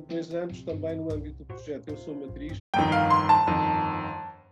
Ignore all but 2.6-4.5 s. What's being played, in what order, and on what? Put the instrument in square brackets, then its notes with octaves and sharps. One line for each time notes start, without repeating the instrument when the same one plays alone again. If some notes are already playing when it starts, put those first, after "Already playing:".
[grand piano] G1 F2 D#3 G5
F5
C6
A5
G1 F2 D#3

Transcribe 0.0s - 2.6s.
de dois anos, também no âmbito do projeto Eu Sou Matriz,